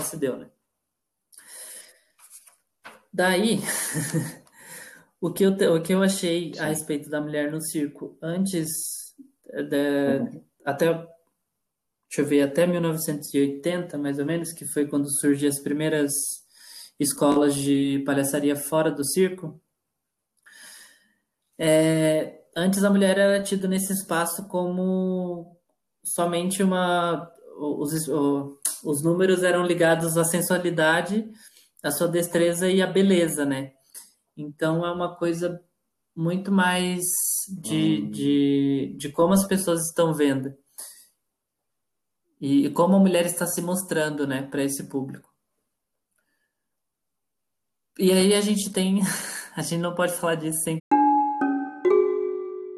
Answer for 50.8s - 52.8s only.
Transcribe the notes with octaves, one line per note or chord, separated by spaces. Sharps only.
D4
C#4
F#4
G#4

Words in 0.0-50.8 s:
se deu, né? Daí, o que eu, o que eu achei a respeito da mulher no circo antes da, até, deixa eu ver, até 1980, mais ou menos, que foi quando surgiam as primeiras escolas de palhaçaria fora do circo, é, antes a mulher era tida nesse espaço como somente uma. Os, os números eram ligados à sensualidade, à sua destreza e à beleza, né? Então é uma coisa muito mais de, Hum. de, de como as pessoas estão vendo e, e como a mulher está se mostrando, né, para esse público. E aí a gente tem, a gente não pode falar disso sem